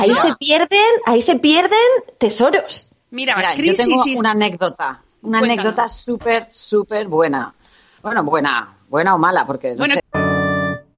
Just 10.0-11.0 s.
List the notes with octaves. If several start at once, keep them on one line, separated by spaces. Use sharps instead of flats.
F#2 D3 D5 D#5